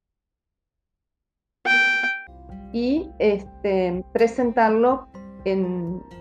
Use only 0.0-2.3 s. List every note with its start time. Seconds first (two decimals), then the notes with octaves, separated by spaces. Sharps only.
1.66 G5